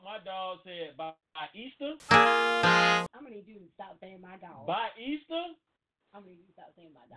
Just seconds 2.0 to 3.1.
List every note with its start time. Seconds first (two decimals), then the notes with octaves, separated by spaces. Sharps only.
2.11 A#3 D4 G#4 E6
2.25 F4
2.63 F3 G#3 F4 G#4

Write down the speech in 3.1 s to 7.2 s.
I'm gonna need you to stop saying my dog. By Easter, I'm gonna need you to stop saying my dog.